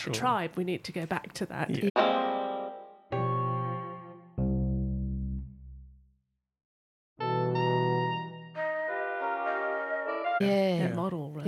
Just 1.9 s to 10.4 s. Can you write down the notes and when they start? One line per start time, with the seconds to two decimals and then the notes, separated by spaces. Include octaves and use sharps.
1.96 F3 G3 G#3 A#3 C4
3.12 B2 F3 G4 C#5 G5
4.38 C2
7.20 B2 E3 G3 A4
7.55 A#5
8.56 D#4 D#5
8.88 F4 G4 B4
9.21 C#4 A#4 A#5
9.45 D#5
10.06 E4 A4 D5
10.24 F5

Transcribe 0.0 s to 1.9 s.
the tribe. We need to go back to that Yeah.